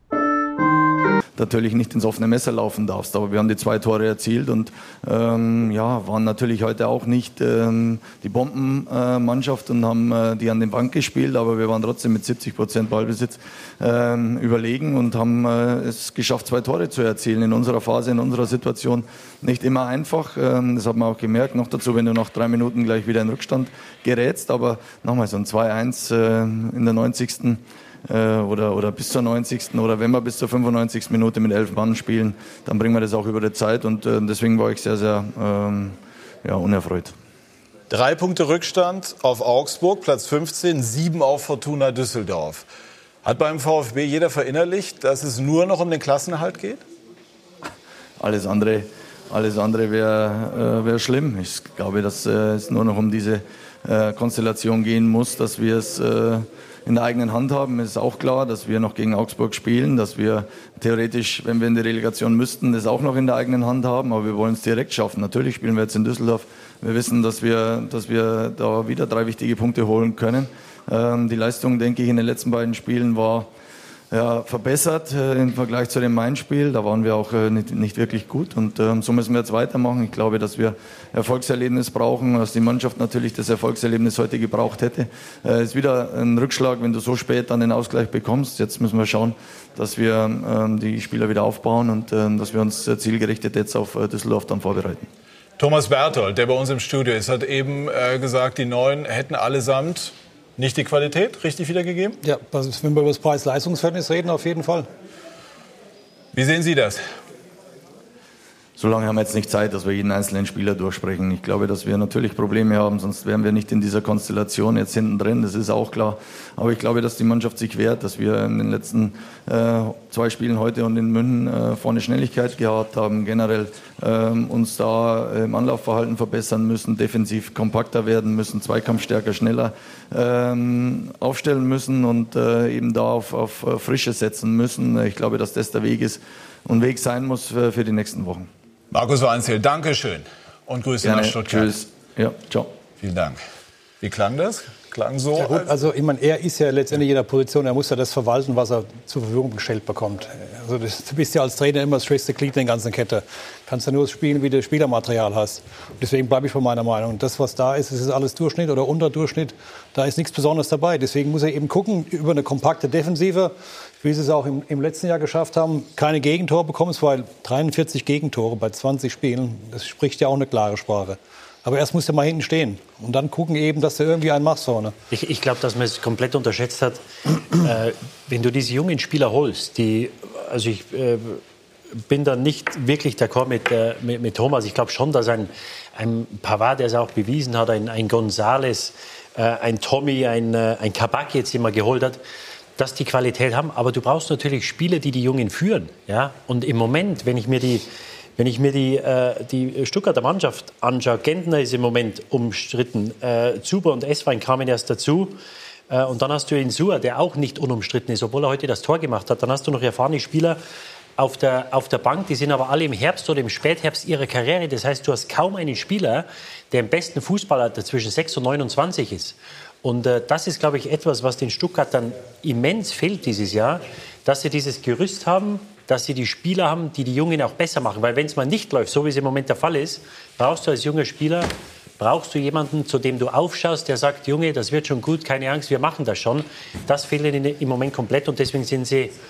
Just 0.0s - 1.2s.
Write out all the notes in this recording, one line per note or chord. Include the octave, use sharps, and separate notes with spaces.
D4 A4
D#3 C5
C5
G3 A#4